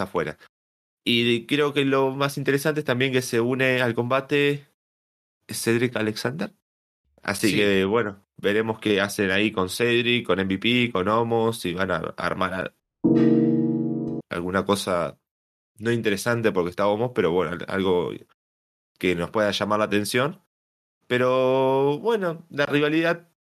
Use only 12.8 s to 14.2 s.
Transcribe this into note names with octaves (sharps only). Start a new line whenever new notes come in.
C#3 E3 A#3 D#4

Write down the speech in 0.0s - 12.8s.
afuera. Y creo que lo más interesante es también que se une al combate Cedric Alexander. Así que bueno, veremos qué hacen ahí con Cedric, con MVP, con Homos, si van a armar